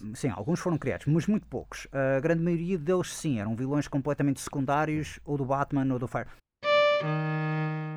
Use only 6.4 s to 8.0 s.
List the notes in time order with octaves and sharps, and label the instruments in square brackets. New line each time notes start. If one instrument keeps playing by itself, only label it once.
[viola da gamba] D5
D#3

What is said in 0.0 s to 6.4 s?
Foram, é sim, alguns foram criados, mas muito poucos. A grande maioria deles, sim, eram vilões completamente secundários, ou do Batman ou do Fire.